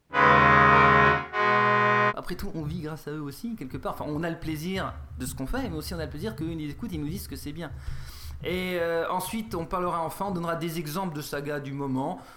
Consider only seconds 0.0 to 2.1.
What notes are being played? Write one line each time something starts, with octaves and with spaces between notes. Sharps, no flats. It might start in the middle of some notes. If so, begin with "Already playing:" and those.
D#2 C#3 G#3 B4
A#4
F#4
B2 G#3 F#4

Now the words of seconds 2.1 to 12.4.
Après tout, on vit grâce à eux aussi, quelque part. Enfin, on a le plaisir de ce qu'on fait, mais aussi on a le plaisir qu'eux nous écoutent, ils nous disent que c'est bien. Et euh, ensuite, on parlera enfin, on donnera des exemples de sagas du moment,